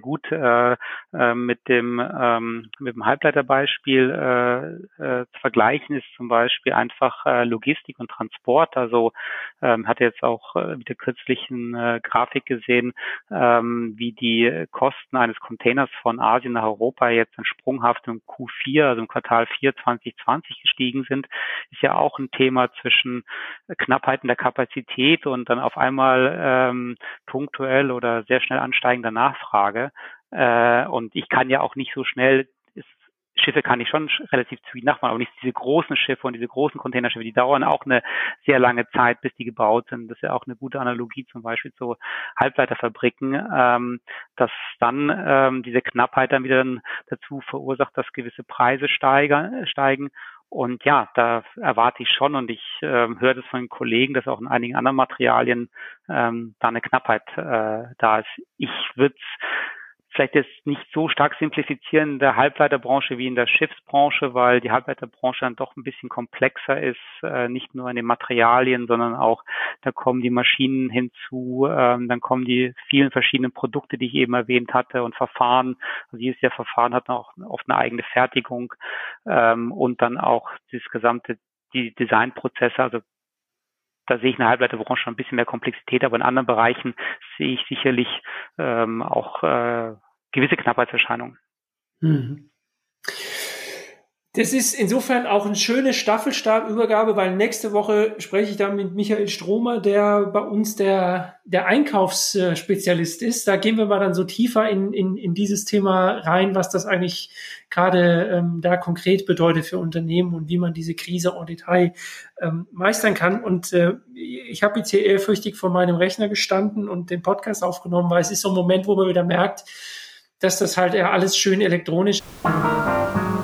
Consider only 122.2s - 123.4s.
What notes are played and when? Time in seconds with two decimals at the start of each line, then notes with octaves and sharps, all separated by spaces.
122.45 D#3 E3 G#3 F4
122.61 D2 D3 D#3 E4 A#4
122.85 G2 G3 C4 D4 F4
123.15 G#2 F#3 G#3